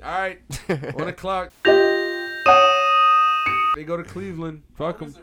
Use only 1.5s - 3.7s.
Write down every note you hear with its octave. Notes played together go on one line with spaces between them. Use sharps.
F4 G4 D#5 G6 A#6 F7
C#5 F#5 D#6 D#7 E7
C#7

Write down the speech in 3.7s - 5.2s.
They go to Cleveland. Fuck This them.